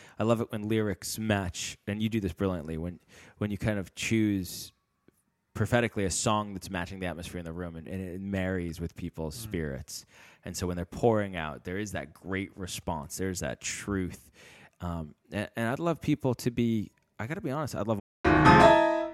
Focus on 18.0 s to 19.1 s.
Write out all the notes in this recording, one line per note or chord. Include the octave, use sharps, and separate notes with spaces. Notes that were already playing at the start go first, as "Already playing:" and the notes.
D1 B1 D#3
D#1 C3 F3 G#3 D#6
E4 D#5 E5 A5 A#5